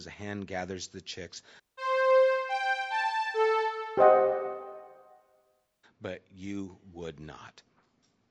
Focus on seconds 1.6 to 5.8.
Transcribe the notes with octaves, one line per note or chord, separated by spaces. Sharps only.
C5
G5
A5
A4
G4 C5 D#5 F#5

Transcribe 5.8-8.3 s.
but you would not.